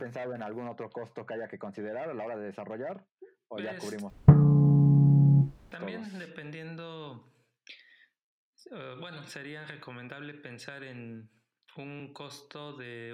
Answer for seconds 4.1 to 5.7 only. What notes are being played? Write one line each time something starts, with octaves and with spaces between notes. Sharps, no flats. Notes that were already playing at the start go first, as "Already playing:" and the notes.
C#3 F3 G#3 A#3